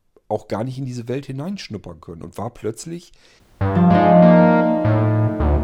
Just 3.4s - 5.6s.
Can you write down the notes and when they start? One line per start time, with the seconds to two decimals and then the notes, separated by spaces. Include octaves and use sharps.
3.61 G2
3.75 F3 A5
3.90 G#3 D#4 C5 D5
4.22 A#3
4.85 A2
5.40 D2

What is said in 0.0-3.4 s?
auch gar nicht in diese Welt hineinschnuppern können und war plötzlich